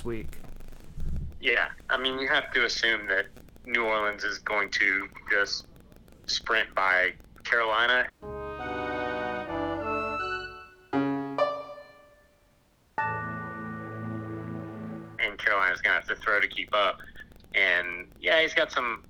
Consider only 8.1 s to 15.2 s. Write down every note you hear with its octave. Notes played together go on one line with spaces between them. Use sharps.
D#1 C#2 G#3 D#4
G2 B2 F#5
F#1 C#2 E3 D4 D5
A3 E6
F#4 F#6
C#3
D5
E2 A2 A5 D6 F#6 A#6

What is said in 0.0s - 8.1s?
week? Yeah, I mean, you have to assume that New Orleans is going to just sprint by Carolina,